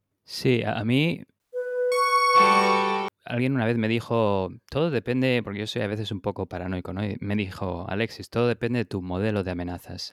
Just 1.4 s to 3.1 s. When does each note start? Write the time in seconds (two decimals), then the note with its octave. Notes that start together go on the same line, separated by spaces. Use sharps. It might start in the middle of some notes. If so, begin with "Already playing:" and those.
1.54 B4
1.92 C#6
2.34 G3 F#4 A4